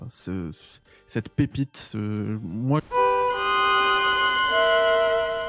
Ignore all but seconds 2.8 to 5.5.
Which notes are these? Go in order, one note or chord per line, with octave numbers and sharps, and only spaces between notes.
G4 B4
G4 C6 D#6 F#6
A#4 E5